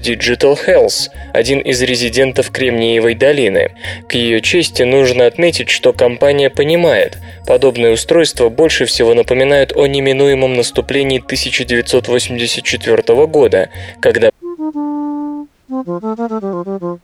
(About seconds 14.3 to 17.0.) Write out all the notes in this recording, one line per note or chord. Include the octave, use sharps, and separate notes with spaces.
F4
D#4
D4
C4
F3
A3
A#3
A3
G3
F3
G3
F3